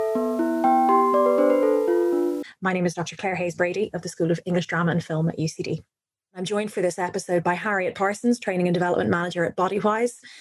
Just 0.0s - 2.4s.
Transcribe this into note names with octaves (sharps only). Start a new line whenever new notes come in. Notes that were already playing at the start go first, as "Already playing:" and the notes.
Already playing: A4 E5
B3
E4
B3 G5
G4 C6
B3 D5
B4
D4 C5
B4
A4
F4
D4